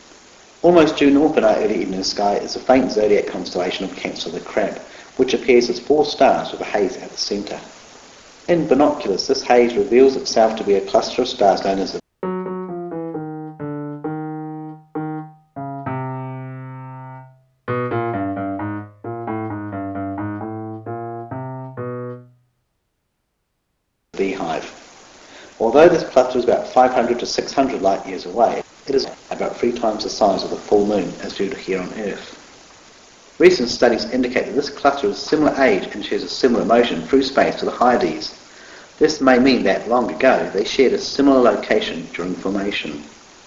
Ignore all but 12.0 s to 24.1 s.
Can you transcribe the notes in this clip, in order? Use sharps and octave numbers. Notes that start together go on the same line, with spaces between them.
F#3
F#3
F3
E3
D#3
D3
D#3
D#3
C#3
C3
B2
A#2
G2
G2
G#2
A#2
A2
G#2
G2
G2
G#2
A2
A#2
C3
B2